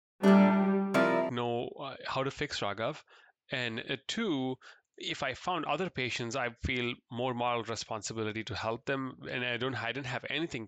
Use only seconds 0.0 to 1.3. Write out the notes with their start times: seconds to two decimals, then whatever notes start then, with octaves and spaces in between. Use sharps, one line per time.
0.23 A#2 G3 A3 D4
0.94 F3 C4 E4 A#4 D5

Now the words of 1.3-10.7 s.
know uh, how to fix Raghav, and uh, two, if I found other patients, I feel more moral responsibility to help them, and I don't, I didn't have anything